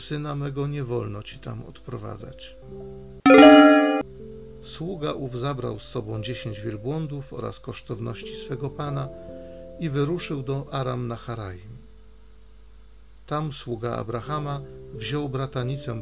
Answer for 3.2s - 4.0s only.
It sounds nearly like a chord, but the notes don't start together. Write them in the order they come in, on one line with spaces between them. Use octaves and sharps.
C#4 C5 A4 D4 D#5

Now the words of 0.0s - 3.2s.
syna mego nie wolno Ci tam odprowadzać.